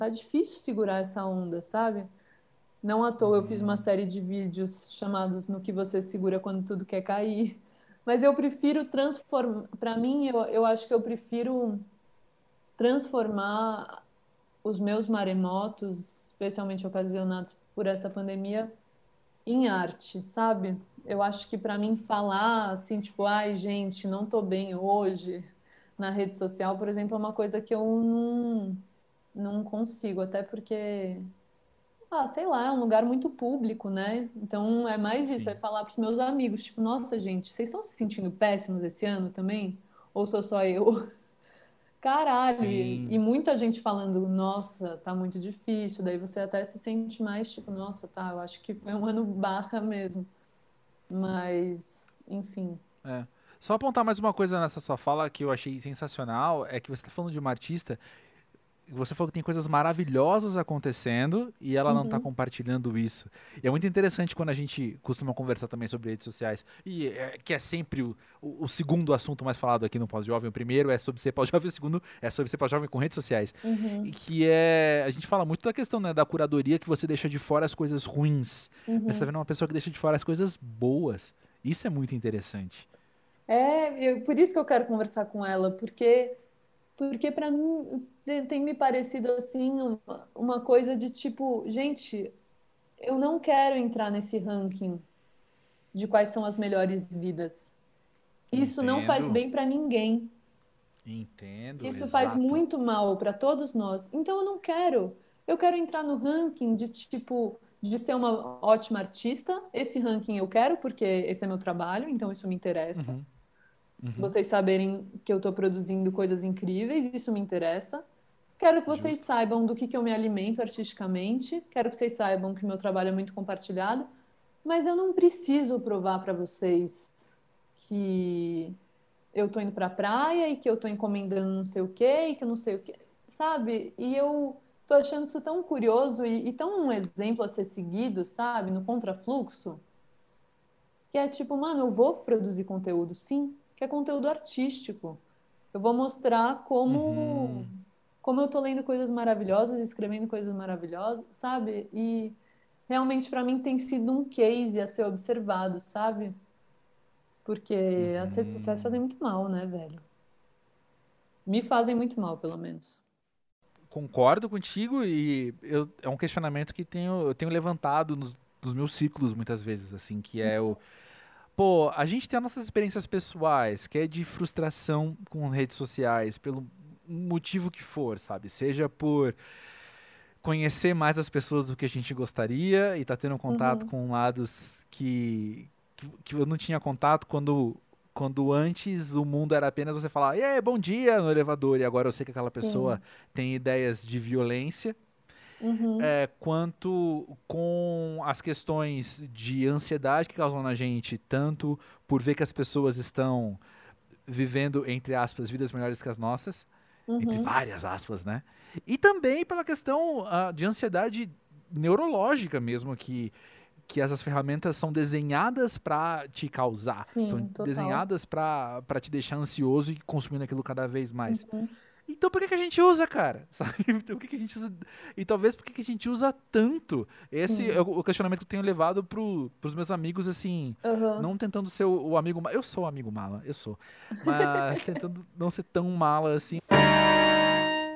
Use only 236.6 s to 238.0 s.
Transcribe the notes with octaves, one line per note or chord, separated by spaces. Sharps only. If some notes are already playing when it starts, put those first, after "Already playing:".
D2 G3 D#4 A#5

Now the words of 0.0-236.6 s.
Tá difícil segurar essa onda, sabe? Não à toa eu fiz uma uhum. série de vídeos chamados No que você segura quando tudo quer cair. Mas eu prefiro transformar. Para mim, eu, eu acho que eu prefiro transformar os meus maremotos, especialmente ocasionados por essa pandemia, em arte, sabe? Eu acho que para mim falar assim, tipo, ai, gente, não tô bem hoje na rede social, por exemplo, é uma coisa que eu não, não consigo, até porque ah, sei lá, é um lugar muito público, né? Então é mais isso, Sim. é falar para os meus amigos, tipo, nossa, gente, vocês estão se sentindo péssimos esse ano também? Ou sou só eu? Caralho, e, e, muita gente falando, nossa, tá muito difícil. Daí você até se sente mais, tipo, nossa, tá, eu acho que foi um ano barra mesmo. Mas, enfim. É. Só apontar mais uma coisa nessa sua fala que eu achei sensacional, é que você está falando de uma artista você falou que tem coisas maravilhosas acontecendo e ela tá uhum. não está compartilhando isso. E é muito interessante quando a gente costuma conversar também sobre redes sociais, e é, que é sempre o, o, o, segundo assunto mais falado aqui no Pós-Jovem. O primeiro é sobre ser pós-jovem, o segundo é sobre ser pós-jovem com redes sociais. Uhum. E que é. A gente fala muito da questão né, da curadoria que você deixa de fora as coisas ruins. Uhum. Mas você tá vendo uma pessoa que deixa de fora as coisas boas. Isso é muito interessante. É, eu, por isso que eu quero conversar com ela, porque porque para mim tem me parecido assim uma, uma coisa de tipo, gente, eu não quero entrar nesse ranking de quais são as melhores vidas. Isso Entendo. não faz bem para ninguém. Entendo. Isso exato. faz muito mal para todos nós. Então eu não quero. Eu quero entrar no ranking de tipo de ser uma ótima artista. Esse ranking eu quero porque esse é meu trabalho, então isso me interessa. Uhum. Uhum. Vocês saberem que eu estou produzindo coisas incríveis, isso me interessa. Quero que vocês Justo. saibam do que, que eu me alimento artisticamente. Quero que vocês saibam que meu trabalho é muito compartilhado. Mas eu não preciso provar para vocês que eu estou indo para a praia e que eu estou encomendando não sei o quê e que eu não sei o quê, sabe? E eu tô achando isso tão curioso e, e tão um exemplo a ser seguido, sabe? No contrafluxo. Que é tipo, mano, eu vou produzir conteúdo, sim que é conteúdo artístico. Eu vou mostrar como, uhum. como eu tô lendo coisas maravilhosas, escrevendo coisas maravilhosas, sabe? E realmente para mim tem sido um case a ser observado, sabe? Porque uhum. as redes sociais fazem muito mal, né, velho? Me fazem muito mal, pelo menos. Concordo contigo e eu, é um questionamento que tenho, eu tenho levantado nos, nos meus ciclos muitas vezes, assim, que é o pô, a gente tem as nossas experiências pessoais, que é de frustração com redes sociais, pelo motivo que for, sabe? Seja por conhecer mais as pessoas do que a gente gostaria e tá tendo contato uhum. com lados que, que, que, eu não tinha contato quando quando antes o mundo era apenas você falar, e bom dia no elevador, e agora eu sei que aquela pessoa Sim. tem ideias de violência uhum. é, quanto com as questões de ansiedade que causam na gente, tanto por ver que as pessoas estão vivendo, entre aspas, vidas melhores que as nossas, uhum. entre várias aspas, né? E também pela questão uh, de ansiedade neurológica mesmo, que, que essas ferramentas são desenhadas para te causar, Sim, são total. desenhadas para te deixar ansioso e consumindo aquilo cada vez mais. Uhum. Então por que, que a gente usa, cara? Sabe? Então, por que, que a gente usa... E talvez por que, que a gente usa tanto? Esse Sim. é o questionamento que eu tenho levado pro, pros meus amigos, assim, uhum. não tentando ser o, o amigo Eu sou o amigo mala, eu sou. Mas tentando não ser tão mala assim.